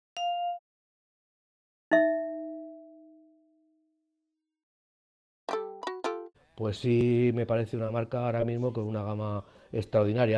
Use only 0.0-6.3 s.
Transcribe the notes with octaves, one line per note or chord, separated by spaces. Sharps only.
F5
D#4 E5
G3 G4 A4
F#4 B5
F4 G4 A4